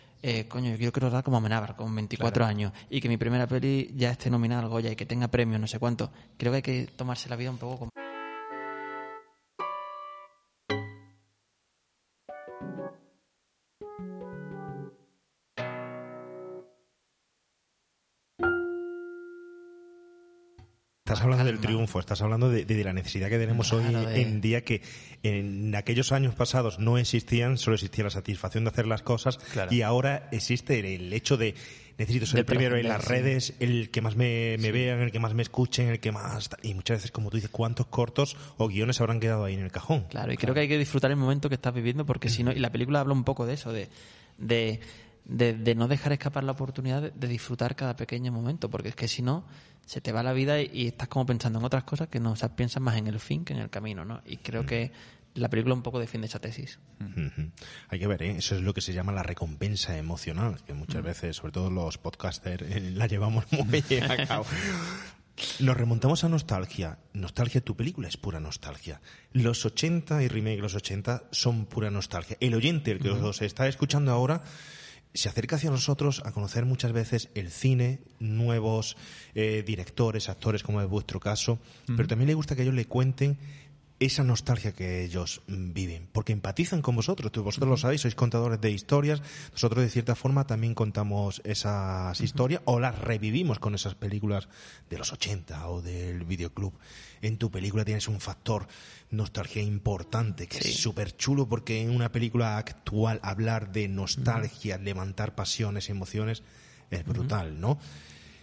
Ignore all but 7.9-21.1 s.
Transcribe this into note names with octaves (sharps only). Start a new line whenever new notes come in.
C#4 E4 A#4 G#5
A4
C3 D4 E5
C#5 D5 B5
G#2 C#4 G5 B5 B6
D5 F#5
F#4 B4
C#3 E3 F#3 G3 B3 C#4
D#4 G4 C#5
G#4
F#3
B4
D3
G4
C#3
B2 D#3 F#3
F4 F6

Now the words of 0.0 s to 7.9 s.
eh, coño, yo quiero rodar como Amenábar, con 24 años, y que mi primera peli ya esté nominada al Goya y que tenga premios, no sé cuánto. Creo que hay que tomarse la vida un poco como.